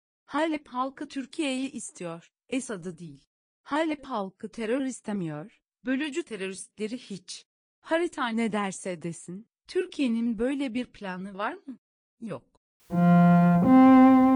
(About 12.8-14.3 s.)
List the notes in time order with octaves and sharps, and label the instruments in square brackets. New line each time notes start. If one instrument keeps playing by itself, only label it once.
[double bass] F3
C4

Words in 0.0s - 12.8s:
Halep halkı Türkiye'yi istiyor, Esad'ı değil. Halep halkı terör istemiyor, bölücü teröristleri hiç. Harita ne derse desin, Türkiye'nin böyle bir planı var mı? Yok.